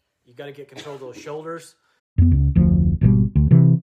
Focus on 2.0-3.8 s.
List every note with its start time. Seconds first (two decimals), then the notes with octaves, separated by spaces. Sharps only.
2.18 F2 B3
2.32 C#2
2.55 F1 D2 F3
3.01 G#1 B2 D#3 G3
3.35 D2
3.51 C3 E3